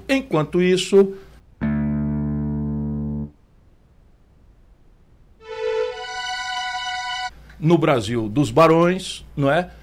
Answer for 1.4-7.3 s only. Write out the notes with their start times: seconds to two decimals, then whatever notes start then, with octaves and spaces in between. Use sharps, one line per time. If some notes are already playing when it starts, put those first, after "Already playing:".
1.62 D2 A3
5.38 A4 B4
5.87 F#5 B5 F#6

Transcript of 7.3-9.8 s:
no Brasil dos barões, não é?